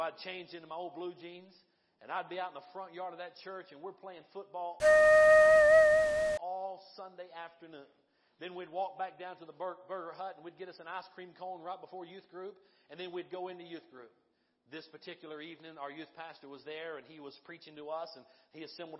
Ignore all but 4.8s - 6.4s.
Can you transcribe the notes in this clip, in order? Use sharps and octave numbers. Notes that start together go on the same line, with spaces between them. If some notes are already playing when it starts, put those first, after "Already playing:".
D#5